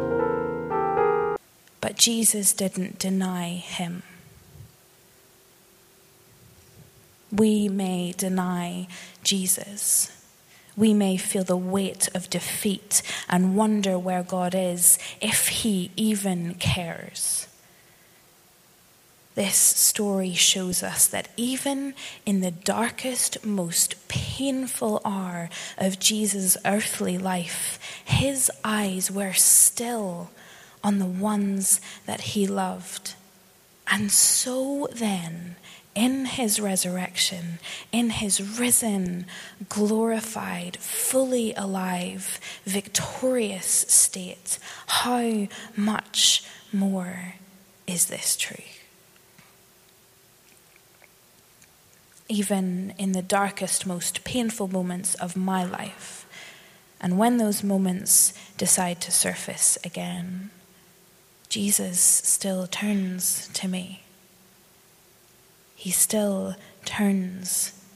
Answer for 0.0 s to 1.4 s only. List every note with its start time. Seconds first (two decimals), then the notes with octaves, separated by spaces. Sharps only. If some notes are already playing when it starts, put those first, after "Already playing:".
Already playing: E2 C#3 E3 A#4 C5
0.11 A#4
0.19 A4 B4
0.70 G4 A4
0.97 G#4 A#4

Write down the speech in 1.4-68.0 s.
but Jesus didn't deny him. We may deny Jesus. We may feel the weight of defeat and wonder where God is, if He even cares. This story shows us that even in the darkest, most painful hour of Jesus' earthly life, his eyes were still on the ones that he loved. And so then, in his resurrection, in his risen, glorified, fully alive, victorious state, how much more is this true? Even in the darkest, most painful moments of my life, and when those moments decide to surface again, Jesus still turns to me he still turns